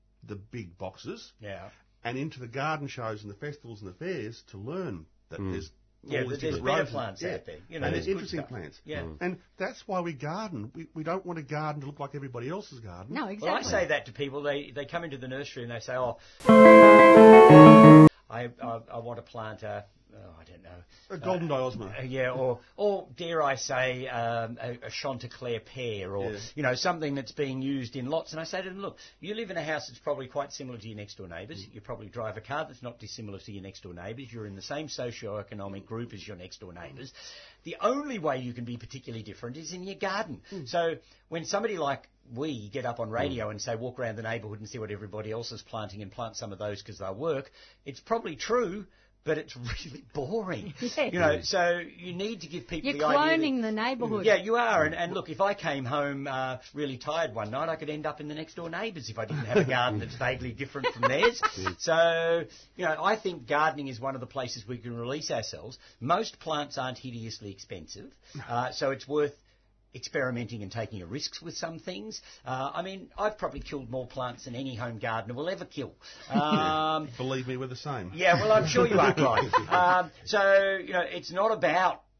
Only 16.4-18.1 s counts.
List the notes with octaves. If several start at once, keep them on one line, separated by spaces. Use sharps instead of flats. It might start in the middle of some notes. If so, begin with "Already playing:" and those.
A3 C5
E4
G#3
E4
A3 A4
F#4
D#3 C#5
A3
D#3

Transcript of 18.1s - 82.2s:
I I, I want to plant a." Oh, I don't know. A golden. Uh, yeah, or or dare I say um, a, a Chanticleer pear, or Yeah. you know something that's being used in lots. And I say to them, look, you live in a house that's probably quite similar to your next door neighbours. Mm. You probably drive a car that's not dissimilar to your next door neighbours. You're in the same socio-economic group as your next door neighbours. The only way you can be particularly different is in your garden. Mm. So when somebody like we get up on radio and say walk around the neighbourhood and see what everybody else is planting and plant some of those because they'll work, it's probably true. But it's really boring, Yeah. you know. So you need to give people You're the idea. that- cloning the neighbourhood. yeah, you are. And, and look, if I came home uh, really tired one night, I could end up in the next door neighbours if I didn't have a garden that's vaguely different from theirs. So, you know, I think gardening is one of the places we can release ourselves. Most plants aren't hideously expensive, uh, so it's worth experimenting and taking risks with some things. Uh, I mean, I've probably killed more plants than any home gardener will ever kill. Um, Believe me, we're the same. yeah, well, I'm sure you are, Clive. Um, so, you know, it's not about,